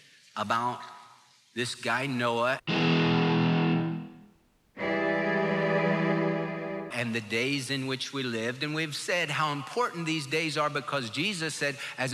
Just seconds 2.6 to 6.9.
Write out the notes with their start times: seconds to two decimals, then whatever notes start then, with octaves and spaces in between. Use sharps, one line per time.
2.69 E3 G#3 B3
4.77 E3 G3 G#3 G4 G#4 D5